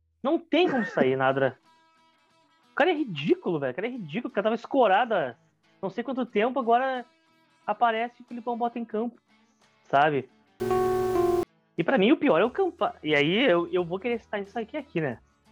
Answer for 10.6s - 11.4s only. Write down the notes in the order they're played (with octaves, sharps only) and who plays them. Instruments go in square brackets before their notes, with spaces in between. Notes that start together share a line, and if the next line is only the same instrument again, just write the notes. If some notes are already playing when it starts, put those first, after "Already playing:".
Already playing: [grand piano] A#2 [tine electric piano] F#4 G#4
[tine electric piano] F#4
F4